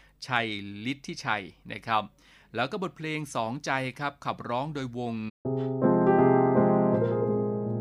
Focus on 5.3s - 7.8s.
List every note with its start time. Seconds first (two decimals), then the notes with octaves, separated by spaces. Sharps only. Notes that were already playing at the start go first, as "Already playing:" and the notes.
5.45 C3 G#4
5.82 F3 G#3 C4
6.07 G4
6.18 C3 G#4
6.55 F3 G#3 C4
6.92 A#2 C5
7.01 A#4
7.11 G#4
7.21 A#4
7.29 G#3 C4
7.66 A#2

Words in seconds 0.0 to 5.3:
ชัยฤทธิชัยนะครับแล้วก็บทเพลงสองใจครับขับร้องโดยวง